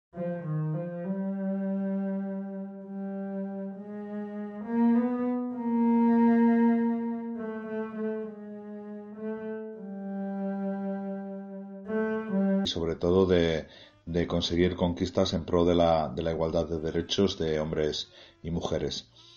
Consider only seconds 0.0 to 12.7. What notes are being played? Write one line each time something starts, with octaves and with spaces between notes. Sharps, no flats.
F3
D#3
F3
G3
G3
G#3
A#3
B3
A#3
A3
A3
A3
G#3
A3
G3
A3
G3